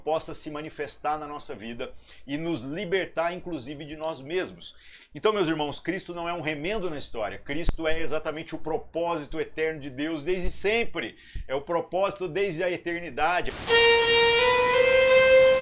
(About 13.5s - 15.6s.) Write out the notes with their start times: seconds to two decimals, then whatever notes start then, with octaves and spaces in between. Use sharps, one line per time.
13.67 A#4
14.03 A#4
14.39 B4
14.73 C5
15.09 C5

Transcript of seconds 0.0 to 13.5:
possa se manifestar na nossa vida e nos libertar, inclusive, de nós mesmos. Então, meus irmãos, Cristo não é um remendo na história. Cristo é exatamente o propósito eterno de Deus desde sempre. É o propósito desde a eternidade,